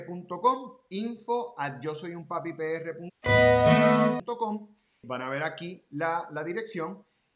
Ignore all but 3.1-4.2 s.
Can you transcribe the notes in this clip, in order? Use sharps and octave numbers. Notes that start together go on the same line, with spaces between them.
D#2 A2 B3 B4 D#5
D#3 A3 A#3